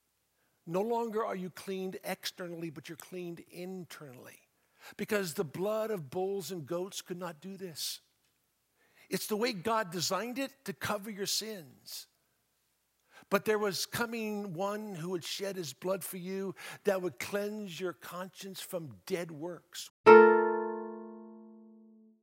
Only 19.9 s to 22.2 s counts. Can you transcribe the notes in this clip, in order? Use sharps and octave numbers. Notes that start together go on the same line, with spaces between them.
A3 F4 A4 A#4